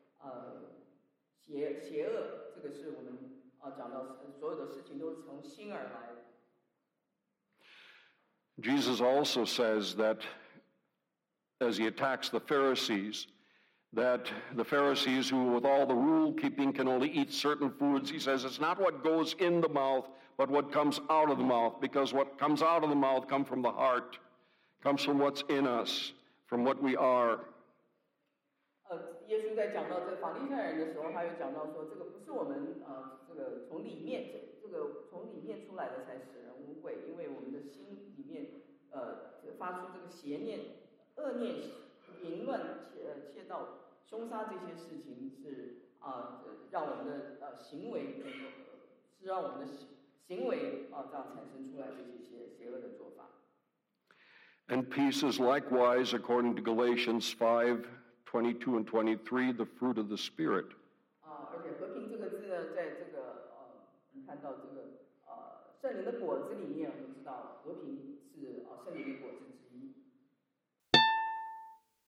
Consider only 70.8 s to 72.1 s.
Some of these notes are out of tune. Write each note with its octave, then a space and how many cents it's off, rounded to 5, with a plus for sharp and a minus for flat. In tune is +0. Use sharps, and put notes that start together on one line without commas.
A5 +20